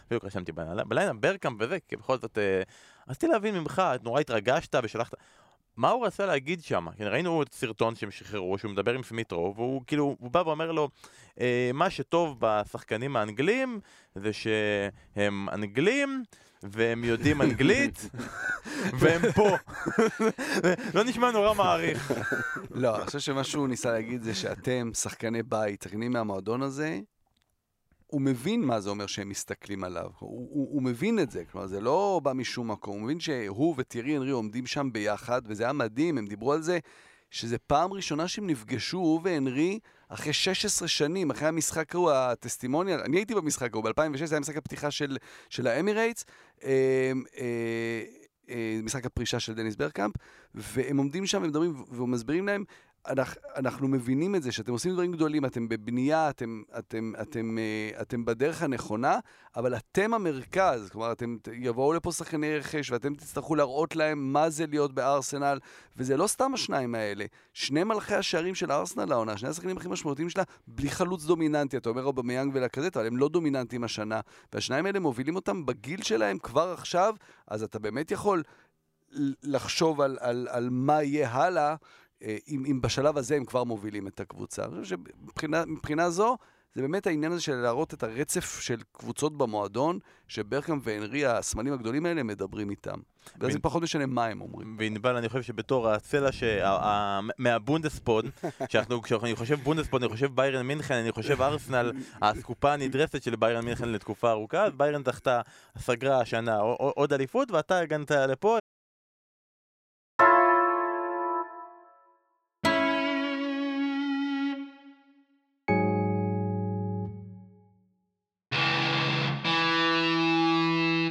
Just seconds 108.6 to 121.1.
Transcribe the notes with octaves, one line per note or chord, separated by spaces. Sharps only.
E4 F4 A4 C#5
C#4 E4
G#2 F#3 G#4 G#5 C#7
C#2 E3
E3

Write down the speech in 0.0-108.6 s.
בדיוק רשמתי בלילה, ברקאמפ וזה, כי בכל זאת, אה, רציתי להבין ממך, נורא התרגשת ושלחת, מה הוא רצה להגיד שם? כן, ראינו את סרטון שהם שחררו, שהוא מדבר עם סמית' רו, והוא כאילו, הוא בא ואומר לו, אה, מה שטוב בשחקנים האנגלים זה שהם אנגלים, והם יודעים אנגלית, והם פה. לא נשמע נורא מעריך. לא, אני חושב שמה שהוא ניסה להגיד זה שאתם, שחקני בית, שחקנים מהמועדון הזה, הוא מבין מה זה אומר שהם מסתכלים עליו. הוא, הוא, הוא מבין את זה, כלומר, זה לא בא משום מקום. הוא מבין שהוא וטירי אנרי עומדים שם ביחד, וזה היה מדהים, הם דיברו על זה, שזה פעם ראשונה שהם נפגשו, הוא והנרי, אחרי 16 שנים, אחרי המשחק ההוא, הטסטימוניאל, אני הייתי במשחק ההוא, ב-2006, זה היה משחק הפתיחה של, של האמירייטס, אה, אה, אה, משחק הפרישה של דניס ברקאמפ, והם עומדים שם ומדברים ומסבירים להם אנחנו מבינים את זה, שאתם עושים דברים גדולים, אתם בבנייה, אתם, אתם, אתם, אה, אתם בדרך הנכונה, אבל אתם המרכז, כלומר, אתם יבואו לפה שחקני רכש, ואתם תצטרכו להראות להם מה זה להיות בארסנל, וזה לא סתם השניים האלה. שני מלכי השערים של ארסנל העונה, שני השחקנים הכי משמעותיים שלה, בלי חלוץ דומיננטי. אתה אומר אובמיאנג ולקזט, אבל הם לא דומיננטיים השנה. והשניים האלה מובילים אותם בגיל שלהם כבר עכשיו, אז אתה באמת יכול לחשוב על, על, על מה יהיה הלאה. אה, אם, אם בשלב הזה הם כבר מובילים את הקבוצה. אני חושב שמבחינה זו, זה באמת העניין הזה של להראות את הרצף של קבוצות במועדון, שברקאם והנרי, הסמלים הגדולים האלה, מדברים איתם. ואז זה פחות משנה מה הם אומרים. וענבל, אני חושב שבתור הצלע מהבונדספוד, כשאני חושב בונדספוד, אני חושב ביירן מינכן, אני חושב ארסנל, האסקופה הנדרסת של ביירן מינכן לתקופה ארוכה, אז ביירן זכתה, סגרה השנה עוד אליפות, ואתה הגנת לפה,